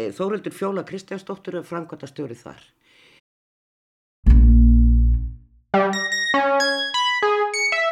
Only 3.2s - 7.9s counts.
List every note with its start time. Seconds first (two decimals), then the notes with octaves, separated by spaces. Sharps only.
4.26 A#1 A#3
5.74 G3
5.93 A#6
6.12 A#6
6.34 C#4
6.60 G#6
6.94 B5
7.22 G#4
7.54 C#7
7.72 E5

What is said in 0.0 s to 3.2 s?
Þórildur Fjóla Kristjánsdóttur og framkvæmta stjórið þar.